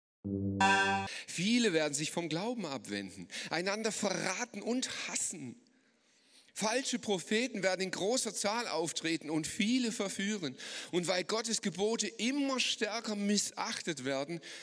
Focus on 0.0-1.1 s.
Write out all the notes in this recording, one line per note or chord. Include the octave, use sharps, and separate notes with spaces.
G2
G3